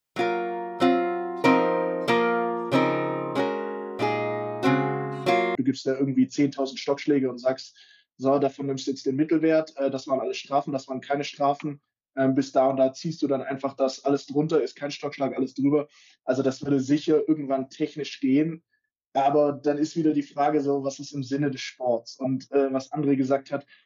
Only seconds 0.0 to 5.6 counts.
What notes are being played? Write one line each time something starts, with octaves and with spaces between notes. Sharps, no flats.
F#3 A#3 F4 A#4
F#3 C4 F4
F3 C4 D#4 A#4
F3 A#3 F4 A#4
C#3 F3 C4 D#4 A#4
G#3 C#4 F#4 A#4
A#2 G#3 D#4 G#4
C#3 G#3 C4 F#4
F#3 A#3 F4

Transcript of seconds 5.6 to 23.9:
Du gibst da irgendwie 10.000 Stockschläge und sagst, so, davon nimmst du jetzt den Mittelwert, äh, das waren alle Strafen, das waren keine Strafen. Ähm, bis da und da ziehst du dann einfach das, alles drunter ist kein Stockschlag, alles drüber. Also das würde sicher irgendwann technisch gehen. Aber dann ist wieder die Frage so, was ist im Sinne des Sports? Und äh, was André gesagt hat,